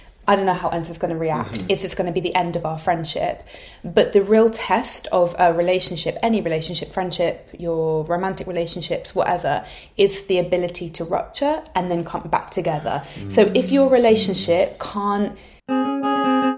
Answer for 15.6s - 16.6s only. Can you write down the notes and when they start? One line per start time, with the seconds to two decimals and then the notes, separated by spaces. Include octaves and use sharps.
15.69 C4 G#4
15.85 C#4
16.03 C#4 G#4
16.16 C#4
16.24 C4
16.42 C4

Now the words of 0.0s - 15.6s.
I don't know how Enzo's going to react. Mm-hmm. Is this going to be the end of our friendship? But the real test of a relationship, any relationship, friendship, your romantic relationships, whatever, is the ability to rupture and then come back together. So mm. if your relationship can't